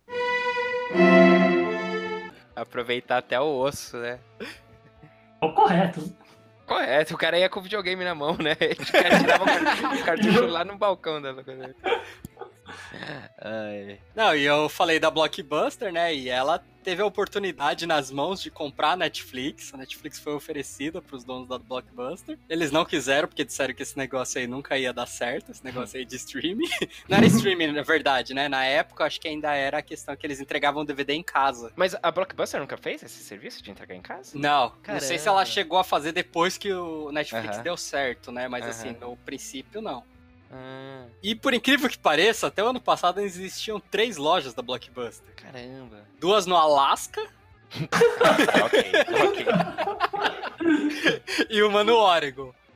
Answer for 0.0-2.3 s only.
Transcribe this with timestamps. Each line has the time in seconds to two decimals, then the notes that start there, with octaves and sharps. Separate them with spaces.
0.13 B4
0.90 F3 F#3 C4 F4 E5
1.66 A4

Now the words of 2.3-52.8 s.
Aproveitar até o osso, né? o correto. Correto, o cara ia com o videogame na mão, né? O cara tirava o cartucho lá no balcão da. Ai. Não, e eu falei da Blockbuster, né? E ela teve a oportunidade nas mãos de comprar a Netflix. A Netflix foi oferecida para os donos da Blockbuster. Eles não quiseram, porque disseram que esse negócio aí nunca ia dar certo, esse negócio aí de streaming. Não era streaming, na verdade, né? Na época, acho que ainda era a questão que eles entregavam DVD em casa. Mas a Blockbuster nunca fez esse serviço de entregar em casa? Não, não sei se ela Caramba. chegou a fazer depois que o Netflix deu certo, né? Mas assim, no princípio, não. Ah, E por incrível que pareça, até o ano passado existiam três lojas da Blockbuster. caramba. Duas no Alasca ok, ok. e uma no Oregon.